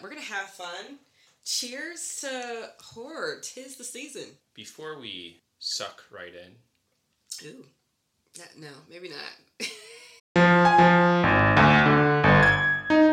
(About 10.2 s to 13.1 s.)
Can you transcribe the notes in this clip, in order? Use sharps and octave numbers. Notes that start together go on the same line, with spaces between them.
F3
G#5
F3
G#1
D2
D3
G1
G#6
D#4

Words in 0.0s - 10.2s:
We're gonna have fun. Cheers to horror. Tis the season. Before we suck right in, Ooh. That- no, maybe not.